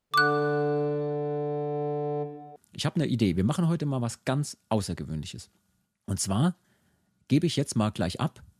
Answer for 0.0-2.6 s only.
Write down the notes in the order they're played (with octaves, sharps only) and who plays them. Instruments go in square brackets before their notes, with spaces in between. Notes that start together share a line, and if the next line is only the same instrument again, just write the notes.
[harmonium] D3 [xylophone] D6 F#6